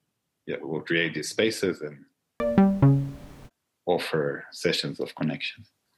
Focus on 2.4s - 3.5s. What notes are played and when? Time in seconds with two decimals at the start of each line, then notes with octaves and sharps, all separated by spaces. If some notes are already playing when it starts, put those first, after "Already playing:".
Already playing: A#3 D5
2.58 G3
2.82 C#3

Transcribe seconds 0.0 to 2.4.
yeah, we'll create these spaces and